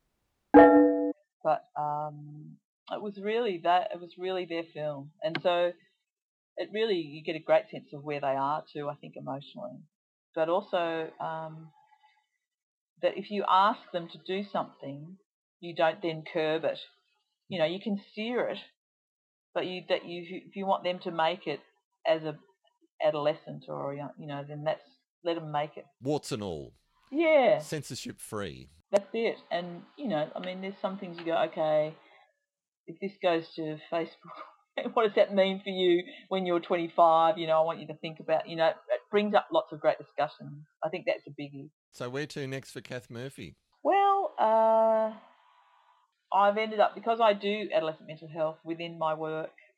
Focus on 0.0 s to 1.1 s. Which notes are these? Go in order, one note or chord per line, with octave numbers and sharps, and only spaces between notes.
D4 B4 E5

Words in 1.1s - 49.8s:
But um, it was really that it was really their film, and so it really you get a great sense of where they are too. I think emotionally, but also um, that if you ask them to do something, you don't then curb it. You know, you can steer it, but you that you if you want them to make it as a adolescent or you know, then that's let them make it. Warts and all. Yeah. Censorship free. That's it. And you know, I mean, there's some things you go, okay, if this goes to Facebook, what does that mean for you when you're 25? You know, I want you to think about. You know, it brings up lots of great discussions. I think that's a biggie. So where to next for Cath Murphy? Well, uh, I've ended up because I do adolescent mental health within my work.